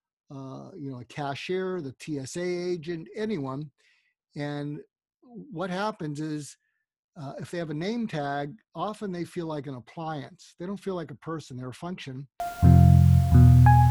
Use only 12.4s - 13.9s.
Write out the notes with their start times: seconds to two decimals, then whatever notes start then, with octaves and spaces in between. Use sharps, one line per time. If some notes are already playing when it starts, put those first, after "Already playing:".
Already playing: F5
12.62 F2 C3 F3
13.32 E2 B2
13.66 G#5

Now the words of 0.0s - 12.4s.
uh, you know a cashier, the TSA agent, anyone, and what happens is, uh, if they have a name tag, often they feel like an appliance. They don't feel like a person, they're a function.